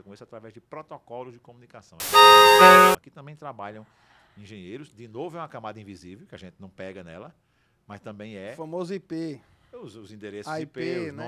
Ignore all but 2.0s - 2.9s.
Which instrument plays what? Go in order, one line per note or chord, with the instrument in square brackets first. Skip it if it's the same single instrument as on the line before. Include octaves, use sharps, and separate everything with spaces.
[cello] G#4 C5 [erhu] A#5 [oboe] D#6
[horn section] F#3 [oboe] D#6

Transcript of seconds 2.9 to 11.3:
Aqui também trabalham engenheiros. De novo, é uma camada invisível, que a gente não pega nela, mas também é O famoso IP. os, os endereços IP, IP, os, né?